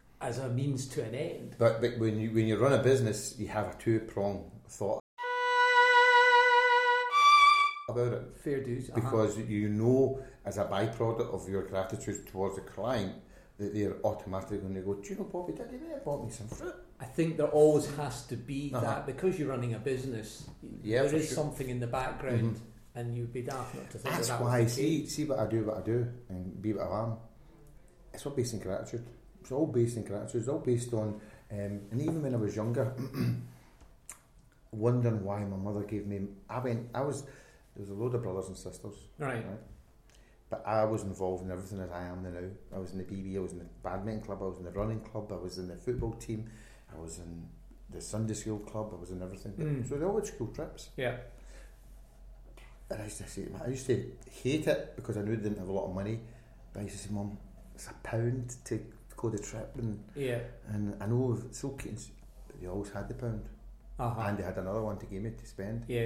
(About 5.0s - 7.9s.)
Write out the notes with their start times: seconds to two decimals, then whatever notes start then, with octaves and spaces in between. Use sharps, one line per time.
5.25 B4
7.12 D6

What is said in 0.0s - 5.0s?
as a means to an end. But, but when you when you run a business, you have a two prong thought